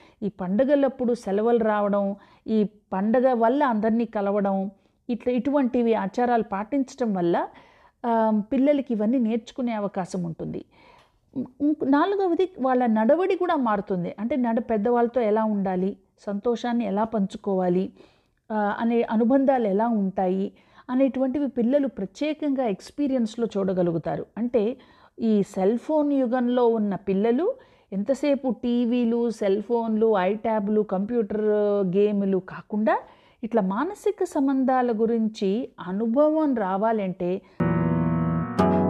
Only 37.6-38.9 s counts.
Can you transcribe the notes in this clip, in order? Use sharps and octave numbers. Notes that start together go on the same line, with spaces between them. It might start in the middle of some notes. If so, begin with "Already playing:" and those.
Already playing: E2 A#2 F#3 B3
F#2 E3 G#3 B3 E4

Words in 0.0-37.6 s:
ఈ పండగలప్పుడు సెలవులు రావడం ఈ పండగ వల్ల అందరినీ కలవడం ఇట్లా ఇటువంటివి ఆచారాలు పాటించడం వల్ల పిల్లలకి ఇవన్నీ నేర్చుకునే అవకాశం ఉంటుంది. నాలుగవది వాళ్ళ నడవడి కూడా మారుతుంది. అంటే నడ పెద్దవాళ్ళతో ఎలా ఉండాలి సంతోషాన్ని ఎలా పంచుకోవాలి అనే అనుబంధాలు ఎలా ఉంటాయి అనేటువంటివి పిల్లలు ప్రత్యేకంగా ఎక్స్పీరియన్స్లో చూడగలుగుతారు. అంటే ఈ సెల్ ఫోన్ యుగంలో ఉన్న పిల్లలు ఎంతసేపు టీవీలు సెల్ ఫోన్లు ఐట్యాబ్లు కంప్యూటర్ గేములు కాకుండా ఇట్లా మానసిక సంబంధాల గురించి అనుభవం రావాలంటే